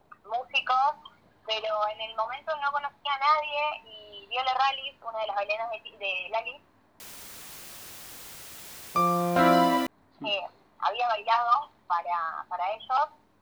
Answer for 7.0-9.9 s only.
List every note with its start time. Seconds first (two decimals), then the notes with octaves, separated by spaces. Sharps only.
8.96 F3 D6
9.36 C4 E4 D5 F5 B5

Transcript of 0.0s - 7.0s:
músicos, pero en el momento no conocía a nadie y Viola Rallis, una de las bailarinas de, de Lali,